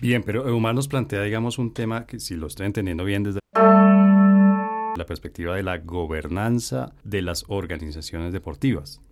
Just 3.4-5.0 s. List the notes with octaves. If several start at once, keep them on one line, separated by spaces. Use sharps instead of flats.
G3 A3 A4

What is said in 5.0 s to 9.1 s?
la perspectiva de la gobernanza de las organizaciones deportivas.